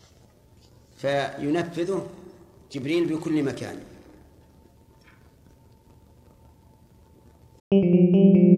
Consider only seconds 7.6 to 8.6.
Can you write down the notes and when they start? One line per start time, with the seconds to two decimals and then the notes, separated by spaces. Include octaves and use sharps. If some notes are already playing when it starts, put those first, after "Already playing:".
7.72 G3
7.83 F3
7.93 F#3
8.14 G3
8.35 F3